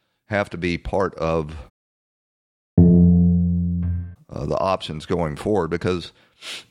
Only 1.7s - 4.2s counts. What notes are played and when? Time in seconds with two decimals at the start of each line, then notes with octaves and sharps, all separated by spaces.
2.78 F2